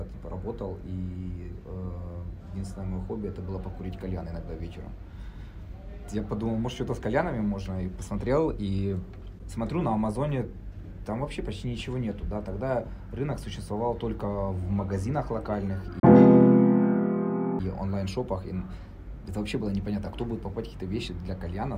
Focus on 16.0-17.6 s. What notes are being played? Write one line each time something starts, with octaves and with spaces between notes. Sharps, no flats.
C3 F3 G#3 B3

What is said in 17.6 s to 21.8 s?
и онлайн-шопах, и это вообще было непонятно, кто будет покупать какие-то вещи для кальяна